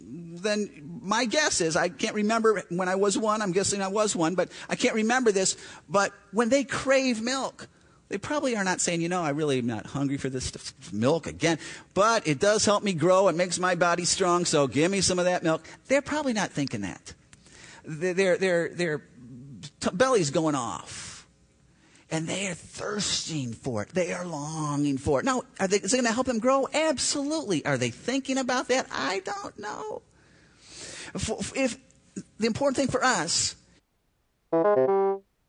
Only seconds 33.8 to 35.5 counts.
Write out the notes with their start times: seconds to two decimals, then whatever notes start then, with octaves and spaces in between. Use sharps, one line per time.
34.53 E3
34.64 G#3
34.76 C3
34.88 G3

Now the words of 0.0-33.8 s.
Then my guess is, I can't remember when I was one, I'm guessing I was one, but I can't remember this, but when they crave milk, they probably are not saying, you know, I really am not hungry for this milk again, but it does help me grow, it makes my body strong, so give me some of that milk. They're probably not thinking that. Their, their, their belly's going off and they are thirsting for it. They are longing for it. Now, are they, is it going to help them grow? Absolutely. Are they thinking about that? I don't know. If, if the important thing for us